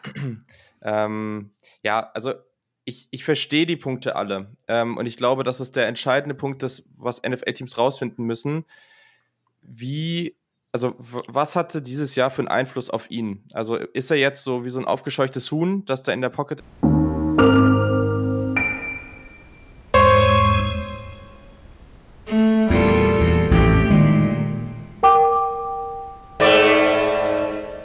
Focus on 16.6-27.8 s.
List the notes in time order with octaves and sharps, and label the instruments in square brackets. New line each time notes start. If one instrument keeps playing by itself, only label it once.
[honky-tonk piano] D#2
G#1 C4 A#4 D6 F6 F7
D7
[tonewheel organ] E2 G#2 G#3 [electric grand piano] C5 C#5
[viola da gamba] A3
[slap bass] E2 A#2 [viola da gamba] G3 F4 A4
[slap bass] E2
[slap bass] A1 F2 [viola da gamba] A2 G4
[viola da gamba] A#2 [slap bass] D#3 G#3
[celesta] A#4 G5 D6
[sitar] G#2 A3 D5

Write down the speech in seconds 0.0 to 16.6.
ähm, ähm, ja, also ich, ich verstehe die Punkte alle. Ähm, und ich glaube, das ist der entscheidende Punkt, das, was NFL-Teams rausfinden müssen. Wie, also was hatte dieses Jahr für einen Einfluss auf ihn? Also ist er jetzt so wie so ein aufgescheuchtes Huhn, das da in der Pocket